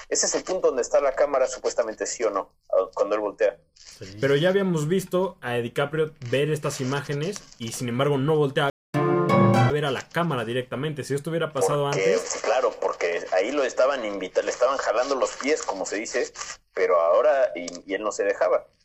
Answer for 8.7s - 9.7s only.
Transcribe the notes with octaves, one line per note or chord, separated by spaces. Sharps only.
D3 F3
A#2 G3 C#5
B2 E5 G5